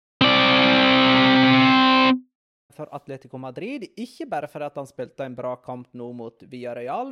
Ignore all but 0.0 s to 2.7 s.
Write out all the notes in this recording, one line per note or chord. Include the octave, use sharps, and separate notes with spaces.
C4 D5